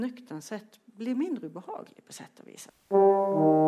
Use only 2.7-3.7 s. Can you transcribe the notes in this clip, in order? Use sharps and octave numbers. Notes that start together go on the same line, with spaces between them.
G3
D#3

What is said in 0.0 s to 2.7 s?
nøkternt sett blir mindre ubehagelig på sett og vis.